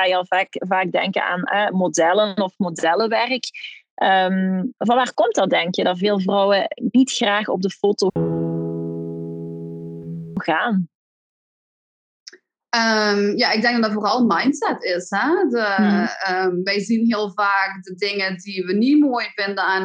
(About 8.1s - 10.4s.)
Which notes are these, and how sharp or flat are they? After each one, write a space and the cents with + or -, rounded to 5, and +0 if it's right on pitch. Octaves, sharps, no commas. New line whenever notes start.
E3 +0 C4 -30 G#4 +0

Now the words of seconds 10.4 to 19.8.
gaan? Um, ja, ik denk dat dat vooral mindset is. Hè? De, hmm. um, wij zien heel vaak de dingen die we niet mooi vinden aan